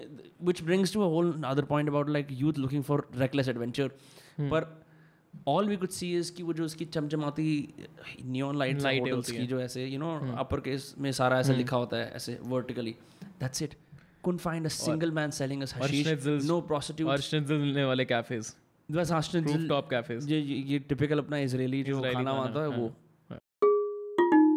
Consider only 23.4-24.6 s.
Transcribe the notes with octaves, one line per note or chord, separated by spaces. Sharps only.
G#4
F4
D#4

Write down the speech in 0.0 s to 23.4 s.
Which brings to a whole other point about like youth looking for reckless adventure. पर all we could see is कि वो जो उसकी चमचमाती न्यून लाइट लाइट जो ऐसे यू नो अपर केस में सारा ऐसे लिखा होता है ऐसे वर्टिकली दैट्स इट कुन find a single man selling no prostitute वाले कैफेज बस अर्शनजल टॉप कैफेज ये ये टिपिकल अपना इजरायली जो खाना आता है वो।